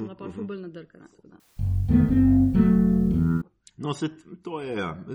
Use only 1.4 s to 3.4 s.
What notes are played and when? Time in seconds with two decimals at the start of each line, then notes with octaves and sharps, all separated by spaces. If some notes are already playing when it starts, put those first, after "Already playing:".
1.59 F#1
1.88 E2 D#3 A3 B3
2.08 F#1 C4
2.54 F1 F#3 A3
3.11 E2